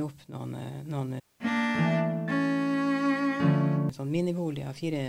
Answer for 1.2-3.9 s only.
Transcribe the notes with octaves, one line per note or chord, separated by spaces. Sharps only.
A#3 D4
E3 A3
C#4 A6
D3 F3 A3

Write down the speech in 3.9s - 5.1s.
sånn miniboliger, fire